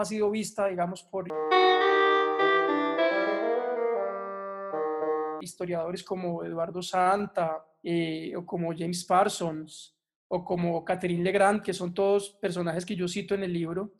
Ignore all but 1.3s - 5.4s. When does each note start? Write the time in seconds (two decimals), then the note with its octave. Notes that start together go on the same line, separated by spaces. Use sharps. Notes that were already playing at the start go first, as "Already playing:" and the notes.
Already playing: D#3
1.51 F#4
1.81 G4
2.39 E3 G4
2.68 E3 D4
2.97 F3 E4
3.12 G3
3.27 G#3
3.42 A#3
3.56 B3
3.76 A#3
3.95 G3
4.73 D#3
5.01 D#3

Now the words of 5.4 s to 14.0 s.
historiadores como Eduardo Santa o como James Parsons, o como Catherine Legrand, que son todos personajes que yo cito en el libro,